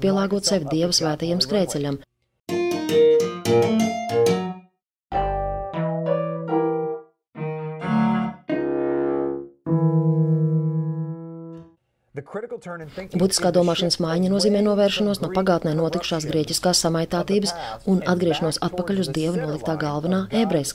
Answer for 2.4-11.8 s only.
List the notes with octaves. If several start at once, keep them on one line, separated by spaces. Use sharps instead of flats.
F4
D#4
D#3
F3
A#2
A3
F5
A#2
F#3
G1 G4 C5 D5
E3 D#5 B5
B4 C#5 D5
E4 G4 A#4
D#3
D2 F#3 F5
C#2 D#4
D#3 E3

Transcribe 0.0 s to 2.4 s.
pielāgot sevi Dieva svētajiem skrēceļam.